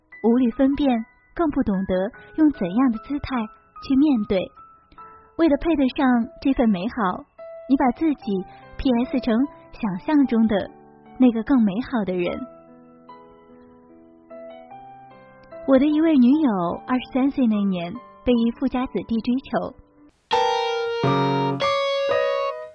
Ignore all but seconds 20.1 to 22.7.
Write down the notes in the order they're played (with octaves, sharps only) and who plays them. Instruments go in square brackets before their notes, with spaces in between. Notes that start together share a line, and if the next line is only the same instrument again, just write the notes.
[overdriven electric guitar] A#4 [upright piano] B4 G5 A5
[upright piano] C#3 F#3 D6
[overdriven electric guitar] C#5 [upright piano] D6 C7
[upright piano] B4 D#5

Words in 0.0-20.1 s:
无力分辨，更不懂得用怎样的姿态去面对。为了配得上这份美好，你把自己 P.S. 成想象中的那个更美好的人。我的一位女友，二十三岁那年被一富家子弟追求，